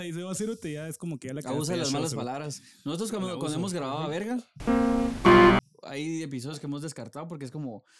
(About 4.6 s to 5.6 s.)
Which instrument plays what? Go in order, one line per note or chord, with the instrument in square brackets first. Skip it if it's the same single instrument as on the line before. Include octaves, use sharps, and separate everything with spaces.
[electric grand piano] A#3 C4
[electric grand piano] B1 G3 C#6 [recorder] F4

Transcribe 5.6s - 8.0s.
hay episodios que hemos descartado porque es como,